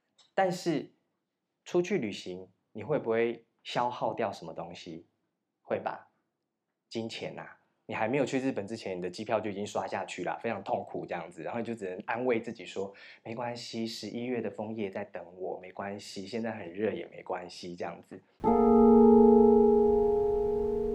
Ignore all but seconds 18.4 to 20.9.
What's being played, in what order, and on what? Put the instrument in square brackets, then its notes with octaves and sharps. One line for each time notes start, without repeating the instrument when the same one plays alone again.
[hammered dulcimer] A#3 G#4 A4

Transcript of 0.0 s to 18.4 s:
但是出去旅行，你会不会消耗掉什么东西？会吧，金钱呐。你还没有去日本之前，你的机票就已经刷下去了，非常痛苦这样子，然后就只能安慰自己说没关系，十一月的枫叶在等我，没关系，现在很热也没关系这样子。